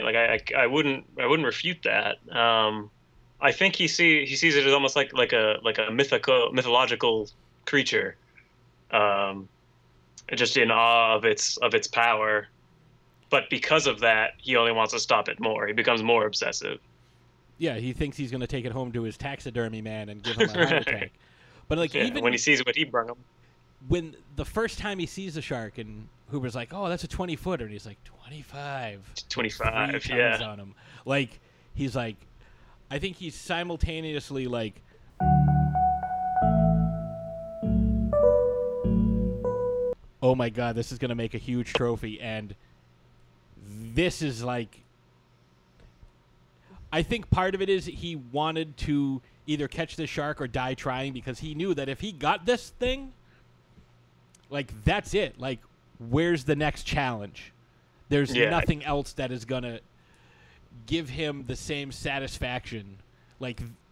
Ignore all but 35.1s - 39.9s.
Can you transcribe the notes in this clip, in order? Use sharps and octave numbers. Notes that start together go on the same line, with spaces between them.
D2 D3 F#3 F#5
F#5
F#5
F#5
F#5
A1 A2 E3 A3 E5
B1 A2 F#3 A3
D5
B4
A1 A2 F#3 A3
B4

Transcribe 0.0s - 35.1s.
Like I, I, I wouldn't I wouldn't refute that. Um, I think he see he sees it as almost like like a like a mythical mythological creature, um, just in awe of its of its power. But because of that, he only wants to stop it more. He becomes more obsessive. Yeah, he thinks he's going to take it home to his taxidermy man and give him a heart attack. But like Yeah, even when he sees what he brung him. When the first time he sees the shark and Hooper's like, "Oh, that's a 20 footer," and he's like, "25." 25, Three tons yeah. on him. Like he's like, I think he's simultaneously like,